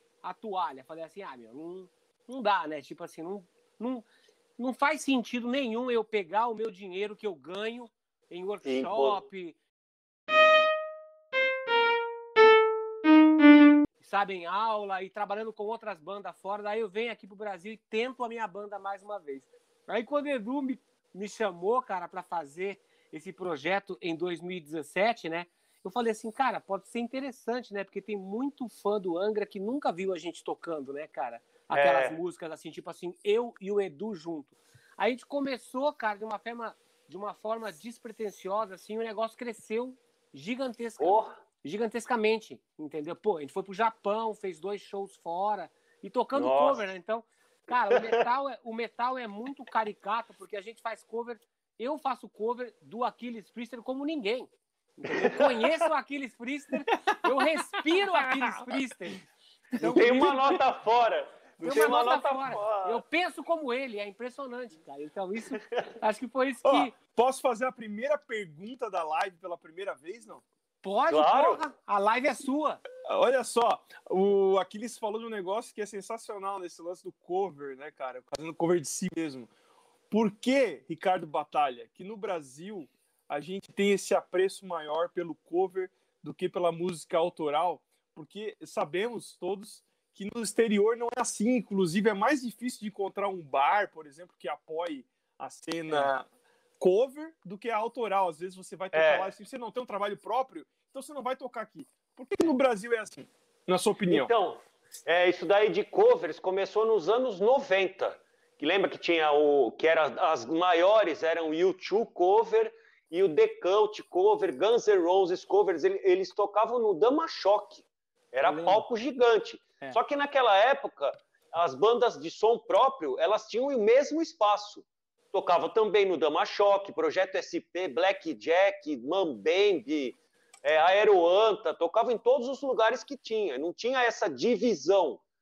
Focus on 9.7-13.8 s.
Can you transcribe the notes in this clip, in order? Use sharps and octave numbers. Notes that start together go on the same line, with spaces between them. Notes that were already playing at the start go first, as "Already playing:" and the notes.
D#5
C5
A#4
A4
D#4
D4